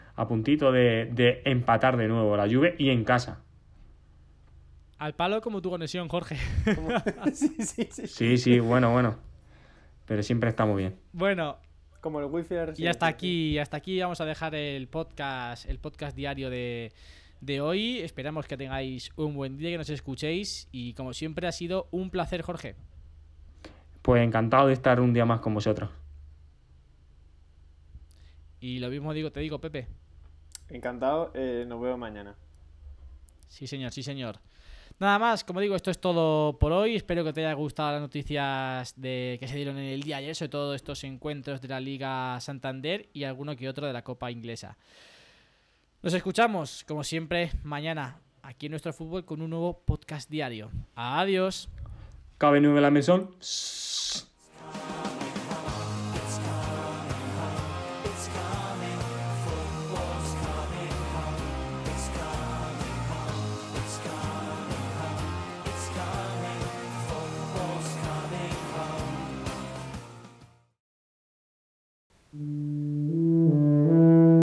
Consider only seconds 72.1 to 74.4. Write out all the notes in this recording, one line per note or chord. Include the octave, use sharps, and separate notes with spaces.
D3
E3
D3
E3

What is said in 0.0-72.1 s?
A puntito de, empatar de nuevo la Juve y en casa. Al palo como tu conexión, Jorge. sí, sí, sí. Sí, sí, bueno, bueno. Pero siempre está muy bien. Bueno. Como el wifi Y hasta aquí, hasta aquí vamos a dejar el podcast, el podcast diario de, de hoy. Esperamos que tengáis un buen día, que nos escuchéis. Y como siempre ha sido un placer, Jorge. Pues encantado de estar un día más con vosotros. Y lo mismo digo, te digo, Pepe. Encantado, eh, nos vemos mañana. Sí, señor, sí, señor. Nada más, como digo, esto es todo por hoy. Espero que te haya gustado las noticias de que se dieron en el día ayer, sobre todo estos encuentros de la Liga Santander y alguno que otro de la Copa Inglesa. Nos escuchamos, como siempre, mañana aquí en nuestro fútbol con un nuevo podcast diario. Adiós. Cabe nueve la mesón.